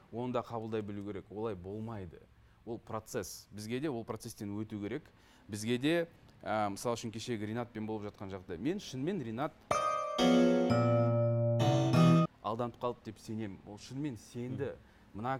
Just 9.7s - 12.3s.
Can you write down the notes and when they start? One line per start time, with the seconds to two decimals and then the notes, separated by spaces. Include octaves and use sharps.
9.71 C5 D5 D#5
10.19 F3 F#3 B3 F4 G#4 C#5
10.70 A#2 D5
11.60 C2 F#2 D3
11.93 B2 E3 G3 D#5 D#6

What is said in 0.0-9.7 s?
Оны да қабылдай білу керек. Олай болмайды. Ол процесс. Бізге де ол процесстен өту керек. Бізге де ә, мысалы үшін кешегі ринатпен болып жатқан жағдай. Мен шынымен ринат